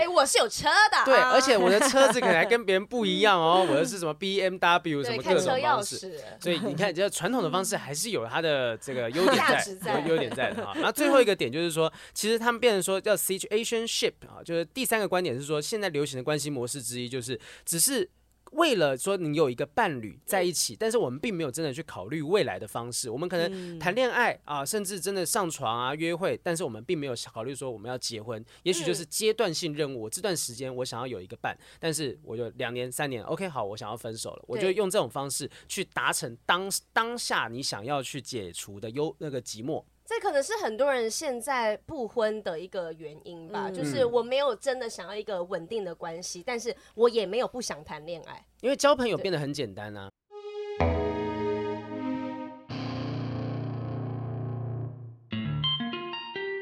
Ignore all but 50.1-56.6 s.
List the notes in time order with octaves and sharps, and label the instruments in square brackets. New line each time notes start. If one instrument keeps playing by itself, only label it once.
[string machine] G#4
[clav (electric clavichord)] E2 [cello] A2 D#4
[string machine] C4 [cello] D#4
[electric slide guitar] A#2 D3 C4
[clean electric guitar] A2
D2
C6
A#3
F4
A#5
G4